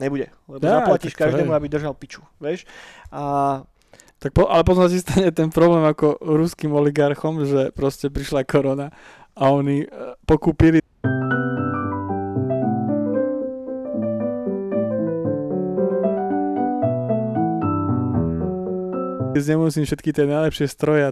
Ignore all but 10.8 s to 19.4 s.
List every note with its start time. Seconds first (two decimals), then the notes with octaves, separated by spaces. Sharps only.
11.04 C3 G6
11.21 E6
11.30 B3 F#6
11.56 G2 E6
11.74 D6
11.82 G2
11.92 B5
12.09 G3 G5
12.35 C3
12.50 E5
12.62 A2 F#5
12.88 D4 D5
13.06 B4
13.14 C4 C5
13.41 C4 C5
13.66 C4 C5
13.85 D5
13.94 A2
14.02 D5
14.20 B3 D5
14.46 G3
14.71 A2 D5
14.90 C5
14.98 E3
15.07 B4
15.25 D3 C5
15.50 F#3
15.77 G3 C5
15.90 C5
16.03 G3 E5
16.17 F#5
16.30 D4 F#5
16.56 B3 F#5
16.82 B2 E5
17.08 A3 E5
17.35 E3 F#5
17.62 G2 E6
17.88 B2
18.14 E2
18.40 F#3
18.66 F#3
18.93 C4 E6
19.19 C3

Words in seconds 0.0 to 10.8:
nebude. Lebo Ja, zaplatíš každému, je. aby držal piču, vieš. A Tak po, ale potom si stane ten problém ako ruským oligarchom, že proste prišla korona a oni e, pokúpili